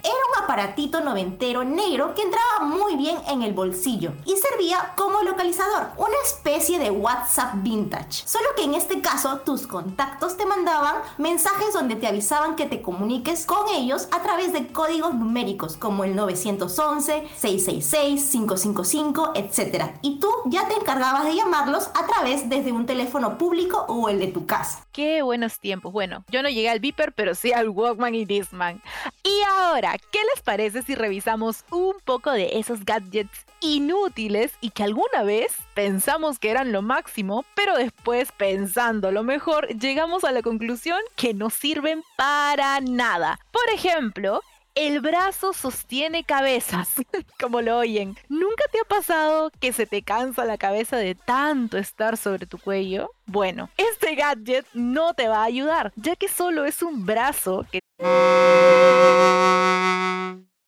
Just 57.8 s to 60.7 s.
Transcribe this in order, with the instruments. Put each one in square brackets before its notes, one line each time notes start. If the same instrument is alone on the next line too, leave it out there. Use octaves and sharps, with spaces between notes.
[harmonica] F#3 [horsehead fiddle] C5